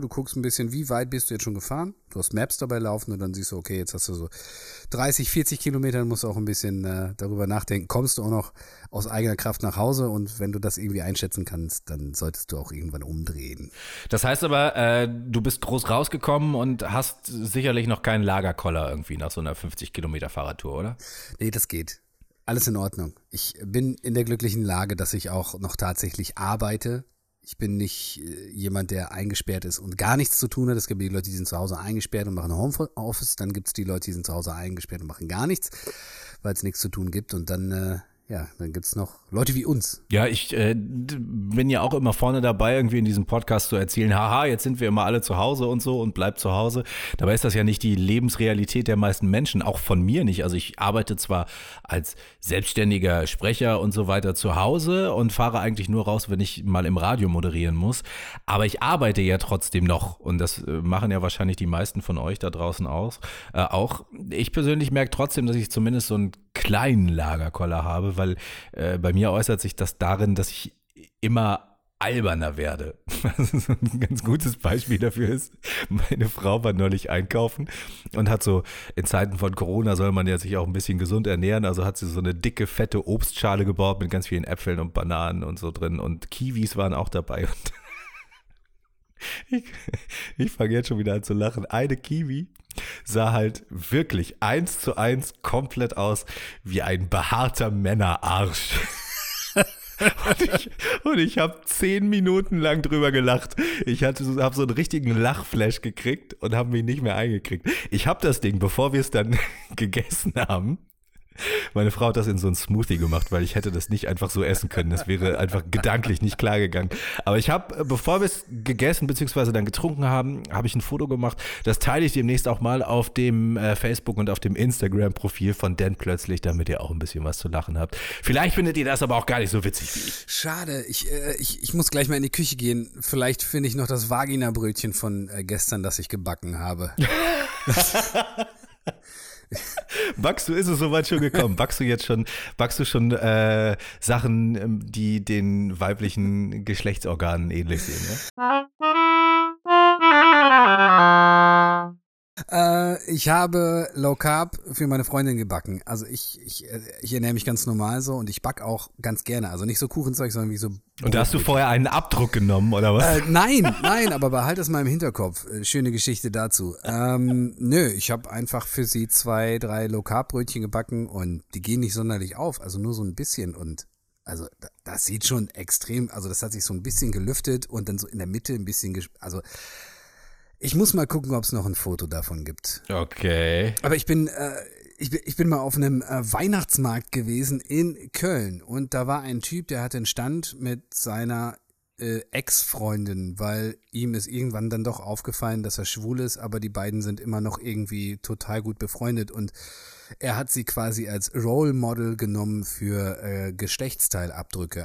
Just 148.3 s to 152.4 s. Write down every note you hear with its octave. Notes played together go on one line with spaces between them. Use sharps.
B3
C#4
D#4
E4
F4
E4
D4
E4
D4
C#4
C4
B3
G3
G3
F#3
F3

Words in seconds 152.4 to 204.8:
Ja? Äh, ich habe Low Carb für meine Freundin gebacken. Also ich, ich, äh, ich ernähre mich ganz normal so und ich back auch ganz gerne. Also nicht so Kuchenzeug, sondern wie so. Und da hast du vorher einen Abdruck genommen, oder was? Äh, nein, nein, aber behalt es mal im Hinterkopf. Äh, schöne Geschichte dazu. Ähm, nö, ich habe einfach für sie zwei, drei Low Carb Brötchen gebacken und die gehen nicht sonderlich auf, also nur so ein bisschen und also das sieht schon extrem, also das hat sich so ein bisschen gelüftet und dann so in der Mitte ein bisschen, also ich muss mal gucken, ob es noch ein Foto davon gibt. Okay. Aber ich bin, äh, ich, bin- ich bin mal auf einem äh, Weihnachtsmarkt gewesen in Köln und da war ein Typ, der hatte einen Stand mit seiner äh, Ex-Freundin, weil ihm ist irgendwann dann doch aufgefallen, dass er schwul ist, aber die beiden sind immer noch irgendwie total gut befreundet und er hat sie quasi als Role Model genommen für äh, Geschlechtsteilabdrücke.